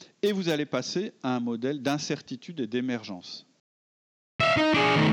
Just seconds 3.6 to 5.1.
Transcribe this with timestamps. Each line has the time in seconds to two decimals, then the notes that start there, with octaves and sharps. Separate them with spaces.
4.40 E5 F5
4.57 D#4
4.74 D4 G#4
4.96 D#3 A3